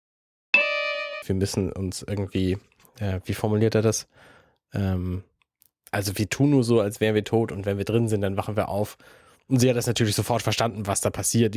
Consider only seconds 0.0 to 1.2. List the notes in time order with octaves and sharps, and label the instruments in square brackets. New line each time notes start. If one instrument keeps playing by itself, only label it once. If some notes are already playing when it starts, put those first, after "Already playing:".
[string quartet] D5 D#5 [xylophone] E7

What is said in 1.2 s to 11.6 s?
wir müssen uns irgendwie, äh, wie formuliert er das? Ähm, also wir tun nur so, als wären wir tot und wenn wir drin sind, dann wachen wir auf. Und sie hat das natürlich sofort verstanden, was da passiert.